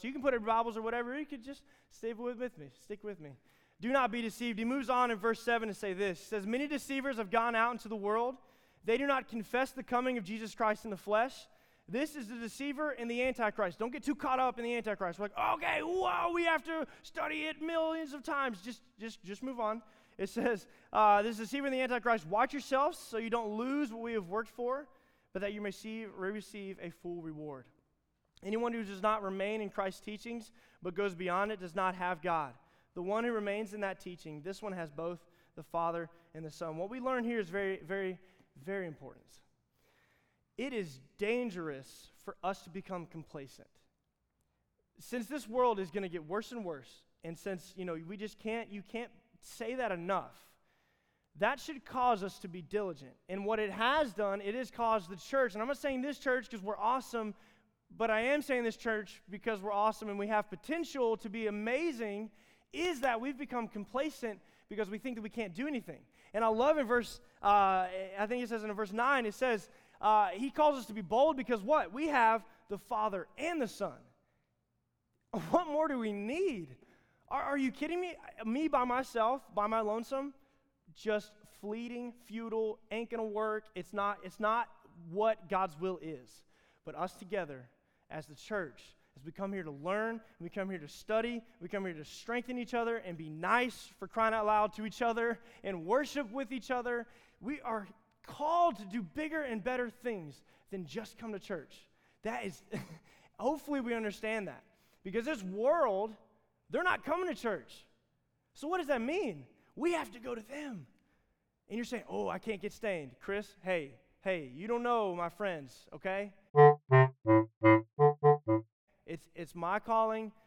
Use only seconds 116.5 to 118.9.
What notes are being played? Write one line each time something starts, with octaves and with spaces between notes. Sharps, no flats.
D3
C3
A2
A2
D3
D3
A2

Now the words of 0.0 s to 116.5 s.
So you can put it in Bibles or whatever. You could just stay with, with me. Stick with me. Do not be deceived. He moves on in verse 7 to say this. He says, Many deceivers have gone out into the world. They do not confess the coming of Jesus Christ in the flesh. This is the deceiver and the antichrist. Don't get too caught up in the antichrist. We're like, okay, whoa, we have to study it millions of times. Just, just, just move on. It says, uh, this deceiver and the antichrist. Watch yourselves so you don't lose what we have worked for, but that you may see, receive a full reward. Anyone who does not remain in Christ's teachings but goes beyond it does not have God. The one who remains in that teaching, this one has both the Father and the Son. What we learn here is very, very, very important it is dangerous for us to become complacent. Since this world is going to get worse and worse, and since, you know, we just can't, you can't say that enough, that should cause us to be diligent. And what it has done, it has caused the church, and I'm not saying this church because we're awesome, but I am saying this, church, because we're awesome and we have potential to be amazing, is that we've become complacent because we think that we can't do anything. And I love in verse, uh, I think it says in verse 9, it says, uh, He calls us to be bold because what? We have the Father and the Son. What more do we need? Are, are you kidding me? Me by myself, by my lonesome, just fleeting, futile, ain't gonna work. It's not, it's not what God's will is. But us together as the church, we come here to learn, we come here to study, we come here to strengthen each other and be nice for crying out loud to each other and worship with each other. We are called to do bigger and better things than just come to church. That is, hopefully, we understand that. Because this world, they're not coming to church. So, what does that mean? We have to go to them. And you're saying, oh, I can't get stained. Chris, hey, hey, you don't know my friends, okay?